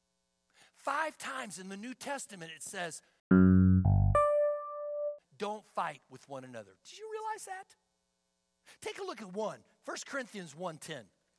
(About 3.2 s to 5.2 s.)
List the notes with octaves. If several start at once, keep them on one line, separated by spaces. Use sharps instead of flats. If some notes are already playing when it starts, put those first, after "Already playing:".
F#2
G1
D5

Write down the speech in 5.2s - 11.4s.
don't fight with one another. Did you realize that? Take a look at one, 1 Corinthians 1:10.